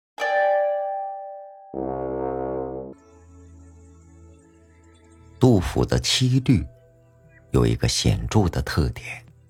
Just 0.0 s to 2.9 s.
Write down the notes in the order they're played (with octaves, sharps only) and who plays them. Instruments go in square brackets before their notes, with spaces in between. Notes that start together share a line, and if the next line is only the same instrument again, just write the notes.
[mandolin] D5 G5 G#5
[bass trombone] C2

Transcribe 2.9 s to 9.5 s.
杜甫的七律有一个显著的特点，